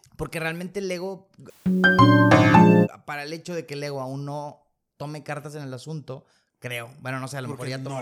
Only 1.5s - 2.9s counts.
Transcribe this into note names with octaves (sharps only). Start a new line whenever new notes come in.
F#3
G6
A#2 C#4 D4 C6
G#1
F3 G#3 A5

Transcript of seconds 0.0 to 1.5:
Porque realmente el Lego,